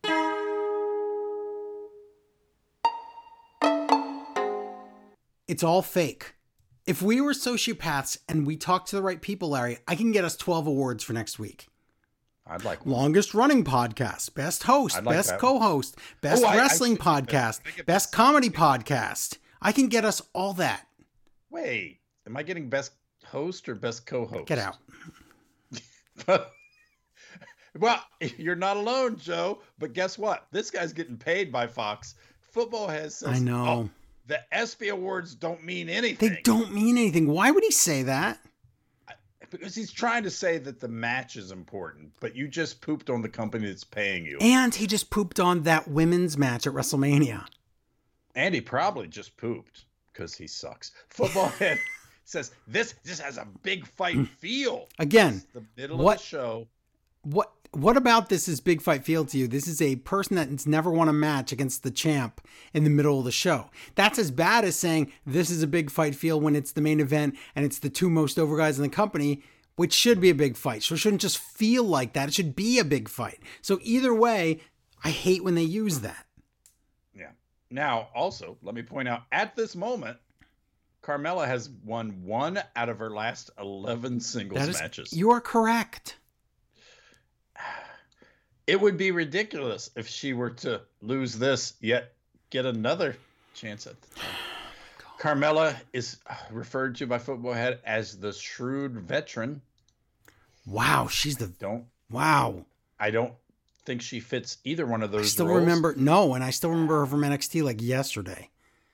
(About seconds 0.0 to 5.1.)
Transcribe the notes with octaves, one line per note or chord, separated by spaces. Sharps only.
D#4 G#4
A#5
D4 D#5 E5
C#4 A5
G#3 C4 F#4